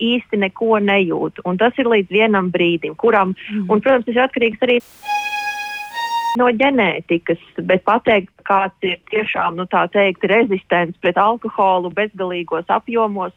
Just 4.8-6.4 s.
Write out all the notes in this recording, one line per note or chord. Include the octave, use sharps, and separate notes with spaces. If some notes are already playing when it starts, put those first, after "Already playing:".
G#5
A#5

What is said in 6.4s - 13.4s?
no ģenētikas, bet pateikt, kāds ir tiešām, nu tā teikt, rezistents pret alkoholu bezgalīgos apjomos,